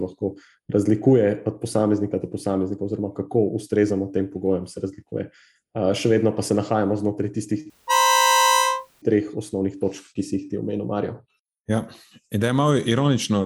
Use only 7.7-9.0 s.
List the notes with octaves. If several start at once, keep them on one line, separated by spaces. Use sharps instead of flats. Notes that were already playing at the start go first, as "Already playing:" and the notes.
C5 A#5 B5